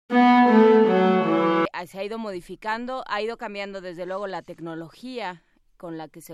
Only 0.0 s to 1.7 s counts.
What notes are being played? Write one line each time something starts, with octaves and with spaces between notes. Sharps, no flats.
B3
A3
F#3
E3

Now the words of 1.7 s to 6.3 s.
se ha ido modificando, ha ido cambiando desde luego la tecnología con la que se